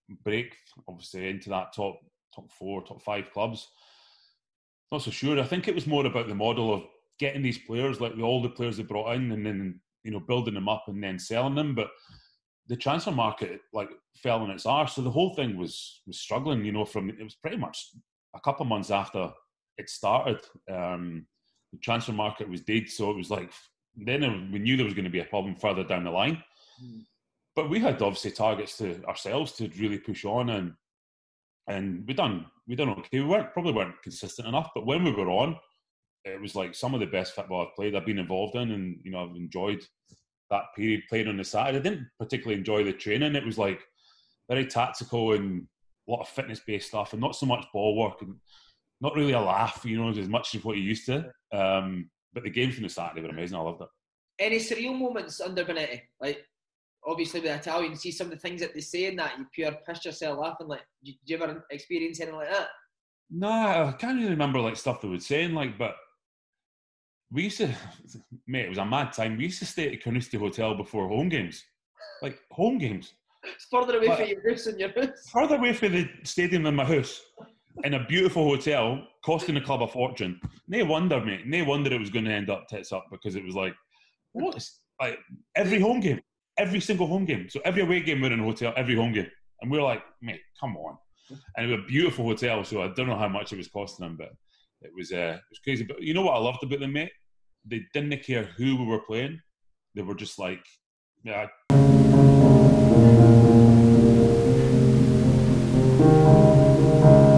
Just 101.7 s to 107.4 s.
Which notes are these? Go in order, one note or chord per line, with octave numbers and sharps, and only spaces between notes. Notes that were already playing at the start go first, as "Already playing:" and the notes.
Already playing: F1 C#3
F1
C#3
F1
F1
A#2
A#2
A#2
A#3
C2
A#3
C3
F1
F1
C3
F2
C3
D#3
C#2
C#2
D#3
C#2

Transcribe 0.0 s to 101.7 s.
break, obviously, into that top top four, top five clubs. Not so sure. I think it was more about the model of getting these players, like all the players they brought in, and then you know building them up and then selling them. But the transfer market like fell on its arse, so the whole thing was was struggling. You know, from it was pretty much a couple of months after it started. Um, the transfer market was dead, so it was like then we knew there was going to be a problem further down the line. Mm but we had obviously targets to ourselves to really push on and and we done we done okay. We weren't probably weren't consistent enough, but when we were on, it was like some of the best football I've played. I've been involved in, and you know I've enjoyed that period playing on the side. I didn't particularly enjoy the training. It was like very tactical and a lot of fitness based stuff, and not so much ball work and not really a laugh. You know, as much as what you used to. Um, but the games from the Saturday were amazing. I loved it. Any surreal moments under Bonetti? Like obviously with Italian, see some of the things that they say in that, you pure piss yourself laughing. Like, did you ever experience anything like that? Nah, I can't really remember like stuff they would saying, like, but we used to, mate, it was a mad time. We used to stay at the Carnoustie Hotel before home games, like home games. It's further away from your house and your house. Further away from the stadium than my house, in a beautiful hotel, costing the club a fortune. No wonder, mate. No wonder it was going to end up tits up because it was like, what is like every home game every single home game. So every away game we're in a hotel, every home game. And we are like, mate, come on. And it was a beautiful hotel, so I don't know how much it was costing them, but it was uh, it was crazy. But you know what I loved about them, mate? They didn't care who we were playing. They were just like, yeah,